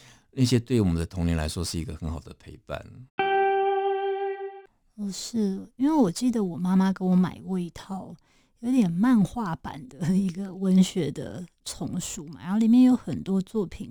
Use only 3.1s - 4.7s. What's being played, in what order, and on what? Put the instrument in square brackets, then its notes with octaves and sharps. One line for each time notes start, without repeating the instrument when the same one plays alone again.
[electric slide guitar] G4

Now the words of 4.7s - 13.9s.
哦，是因为我记得我妈妈给我买过一套。有点漫画版的一个文学的丛书嘛，然后里面有很多作品。